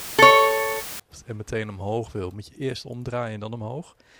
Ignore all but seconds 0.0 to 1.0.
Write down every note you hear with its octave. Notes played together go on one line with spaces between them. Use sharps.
A4 C#5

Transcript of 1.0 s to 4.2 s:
en meteen omhoog wil, moet je eerst omdraaien en dan omhoog.